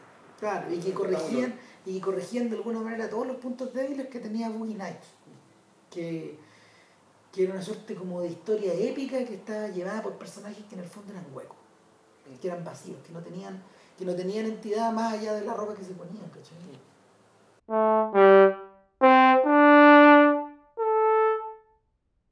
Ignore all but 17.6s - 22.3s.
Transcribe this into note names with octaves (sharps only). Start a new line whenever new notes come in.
A3
G3
C4
D4
A4